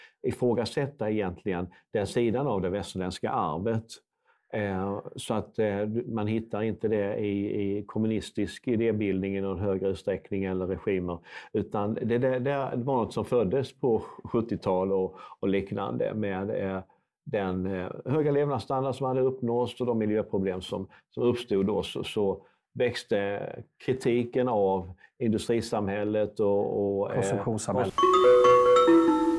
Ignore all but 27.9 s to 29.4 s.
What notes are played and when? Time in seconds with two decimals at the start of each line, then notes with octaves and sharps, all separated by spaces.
27.98 F#4 C#6
28.14 D#6
28.24 B4
28.44 B4 C#6
28.66 B4
28.76 E6
28.87 E4
29.08 D#4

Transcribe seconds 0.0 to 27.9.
ifrågasätta egentligen den sidan av det västerländska arvet. Eh, så att eh, man hittar inte det i, i kommunistisk idébildning i någon högre utsträckning eller regimer. Utan det, det, det var något som föddes på 70-tal och, och liknande med eh, den höga levnadsstandard som hade uppnåtts och de miljöproblem som, som uppstod då. Så, så växte kritiken av industrisamhället och, och konsumtionssamhället.